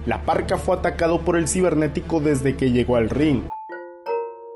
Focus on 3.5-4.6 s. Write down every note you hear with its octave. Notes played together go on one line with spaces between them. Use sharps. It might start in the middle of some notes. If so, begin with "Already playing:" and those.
Already playing: A5
F4 C5
F#4 A#4 C#5 A#5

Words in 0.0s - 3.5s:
La parca fue atacado por el cibernético desde que llegó al ring.